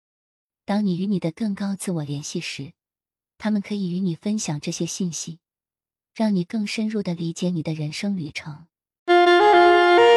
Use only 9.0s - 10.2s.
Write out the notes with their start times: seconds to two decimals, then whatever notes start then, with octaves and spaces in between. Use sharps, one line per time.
9.09 F4
9.26 F4
9.40 G#4
9.53 F4
9.98 A#4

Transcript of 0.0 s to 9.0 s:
当你与你的更高自我联系时，他们可以与你分享这些信息，让你更深入的理解你的人生旅程，